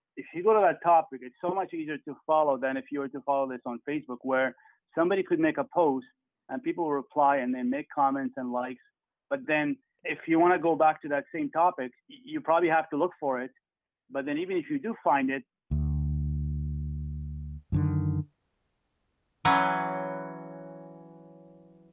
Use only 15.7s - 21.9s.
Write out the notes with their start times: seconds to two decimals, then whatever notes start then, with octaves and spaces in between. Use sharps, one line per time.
15.71 D2
17.72 F#2 D3 D#3
19.45 E3 F#3 C#4 B4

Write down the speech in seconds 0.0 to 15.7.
if you go to that topic, it's so much easier to follow than if you were to follow this on Facebook, where somebody could make a post and people reply and then make comments and likes. But then if you want to go back to that same topic, you probably have to look for it. But then even if you do find it,